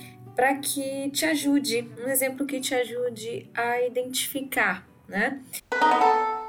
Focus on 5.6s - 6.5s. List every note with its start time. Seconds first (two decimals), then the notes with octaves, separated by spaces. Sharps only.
5.72 B4
5.81 D#4
5.91 B3
6.01 A4